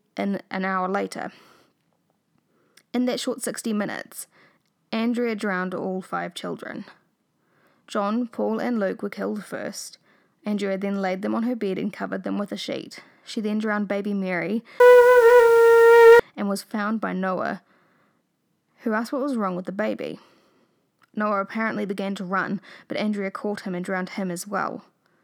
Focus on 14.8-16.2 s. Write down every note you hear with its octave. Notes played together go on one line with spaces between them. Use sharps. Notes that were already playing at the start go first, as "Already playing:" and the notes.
Already playing: B4
A#4
B4
A#4